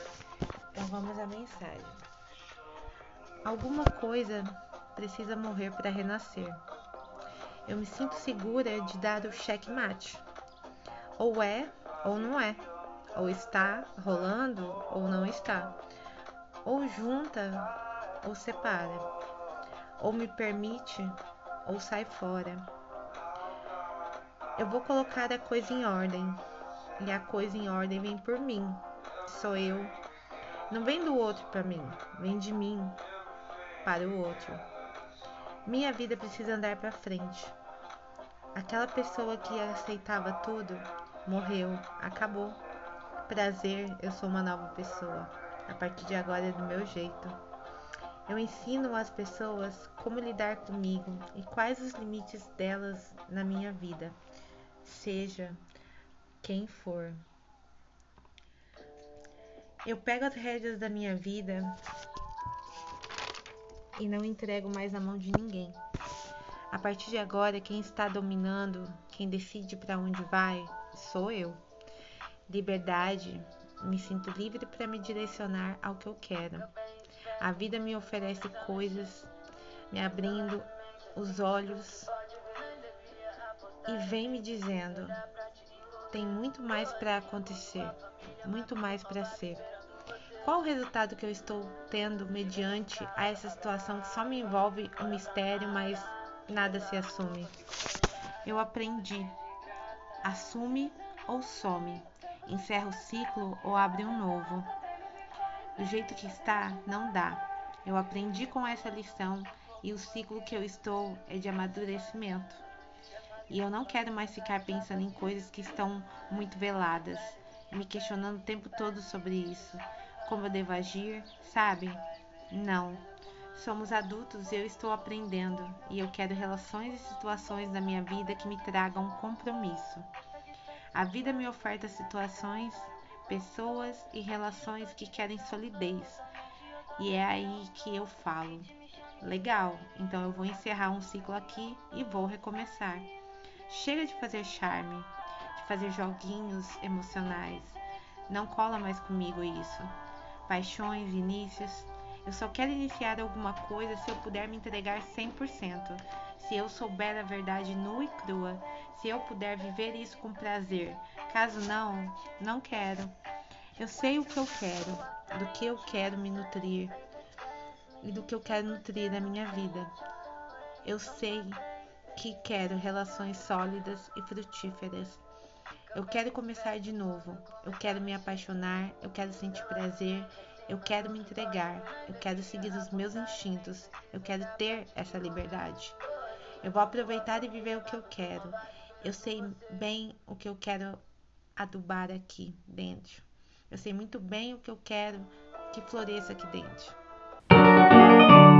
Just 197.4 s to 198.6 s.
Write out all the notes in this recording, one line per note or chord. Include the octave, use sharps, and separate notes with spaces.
F#3 D4 A#4
A#4
F#4
F#3 A#3 D4 F#4
G#4
A#4
D#5
D3 F#3 D4 D5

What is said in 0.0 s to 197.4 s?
Então vamos à mensagem. Alguma coisa precisa morrer para renascer. Eu me sinto segura de dar o checkmate. Ou é ou não é. Ou está rolando ou não está. Ou junta ou separa. Ou me permite ou sai fora. Eu vou colocar a coisa em ordem e a coisa em ordem vem por mim. Sou eu. Não vem do outro para mim, vem de mim para o outro. Minha vida precisa andar para frente. Aquela pessoa que aceitava tudo morreu, acabou. Prazer, eu sou uma nova pessoa. A partir de agora é do meu jeito. Eu ensino às pessoas como lidar comigo e quais os limites delas na minha vida. Seja quem for. Eu pego as rédeas da minha vida e não entrego mais na mão de ninguém. A partir de agora, quem está dominando, quem decide para onde vai, sou eu. Liberdade, me sinto livre para me direcionar ao que eu quero. A vida me oferece coisas, me abrindo os olhos e vem me dizendo: tem muito mais para acontecer, muito mais para ser. Qual o resultado que eu estou tendo mediante a essa situação que só me envolve um mistério, mas nada se assume? Eu aprendi. Assume ou some. Encerra o ciclo ou abre um novo. Do jeito que está, não dá. Eu aprendi com essa lição e o ciclo que eu estou é de amadurecimento. E eu não quero mais ficar pensando em coisas que estão muito veladas, me questionando o tempo todo sobre isso. Como eu devo agir, sabe? Não. Somos adultos e eu estou aprendendo, e eu quero relações e situações na minha vida que me tragam compromisso. A vida me oferta situações, pessoas e relações que querem solidez. E é aí que eu falo: legal, então eu vou encerrar um ciclo aqui e vou recomeçar. Chega de fazer charme, de fazer joguinhos emocionais. Não cola mais comigo isso. Paixões, inícios. Eu só quero iniciar alguma coisa se eu puder me entregar 100%. Se eu souber a verdade nua e crua. Se eu puder viver isso com prazer. Caso não, não quero. Eu sei o que eu quero, do que eu quero me nutrir e do que eu quero nutrir na minha vida. Eu sei que quero relações sólidas e frutíferas. Eu quero começar de novo. Eu quero me apaixonar, eu quero sentir prazer, eu quero me entregar, eu quero seguir os meus instintos, eu quero ter essa liberdade. Eu vou aproveitar e viver o que eu quero. Eu sei bem o que eu quero adubar aqui dentro. Eu sei muito bem o que eu quero que floresça aqui dentro.